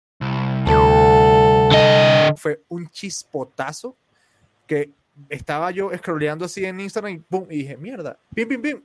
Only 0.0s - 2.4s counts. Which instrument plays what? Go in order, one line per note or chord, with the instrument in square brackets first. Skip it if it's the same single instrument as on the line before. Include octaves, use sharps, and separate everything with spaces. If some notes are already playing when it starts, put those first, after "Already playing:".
[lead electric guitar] C2
[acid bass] D2 [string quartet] A4
[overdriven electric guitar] D3 D#5